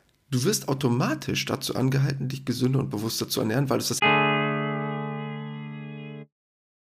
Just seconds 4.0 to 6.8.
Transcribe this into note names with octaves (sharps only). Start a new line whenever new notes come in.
D3 A3 G#4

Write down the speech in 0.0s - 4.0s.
du wirst automatisch dazu angehalten, dich gesünder und bewusster zu ernähren, weil du es das